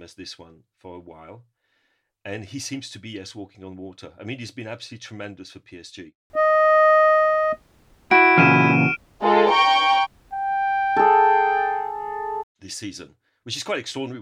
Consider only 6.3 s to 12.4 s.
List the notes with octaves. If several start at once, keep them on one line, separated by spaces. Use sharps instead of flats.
D#5
E4 F#4 D7
A#2 C#3 E3 F6 D#7 E7
G#3 F4 A4
G5 A#5 C#6
G5
G#4 A4